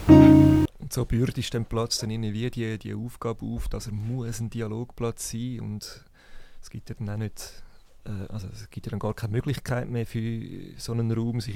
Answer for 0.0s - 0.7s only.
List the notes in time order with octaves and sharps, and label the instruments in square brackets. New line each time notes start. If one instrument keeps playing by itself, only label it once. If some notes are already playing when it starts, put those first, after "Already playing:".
[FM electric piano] F2 C#3 G3 C#4 F4 [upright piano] D#4